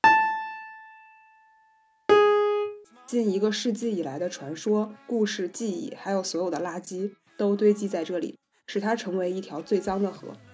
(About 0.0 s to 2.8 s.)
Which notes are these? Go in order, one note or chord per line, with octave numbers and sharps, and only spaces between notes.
A5
G#4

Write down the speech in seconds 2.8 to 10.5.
近一个世纪以来的传说、故事、记忆，还有所有的垃圾，都堆积在这里，使它成为一条最脏的河。